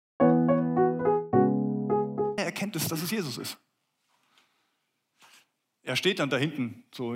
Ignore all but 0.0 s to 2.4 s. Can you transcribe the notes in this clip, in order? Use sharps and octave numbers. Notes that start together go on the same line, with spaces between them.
E3 B3 C#5
C#5
F#4
B4
G#4
C#3 G#3 B3 F#4
G#4
G#4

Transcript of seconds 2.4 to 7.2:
erkennt es, dass es Jesus ist. Er steht dann da hinten, so